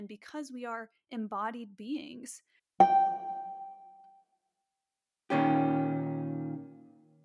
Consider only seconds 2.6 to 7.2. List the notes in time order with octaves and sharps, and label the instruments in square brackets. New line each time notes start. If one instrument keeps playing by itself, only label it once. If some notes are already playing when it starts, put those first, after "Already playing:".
[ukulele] G5
[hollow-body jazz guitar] A#2 D#3 C#4 G4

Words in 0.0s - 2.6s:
because we are embodied beings.